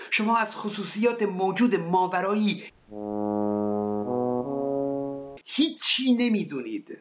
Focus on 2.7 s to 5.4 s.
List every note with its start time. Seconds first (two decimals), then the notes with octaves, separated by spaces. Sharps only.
2.90 G#2
4.06 B2
4.44 C#3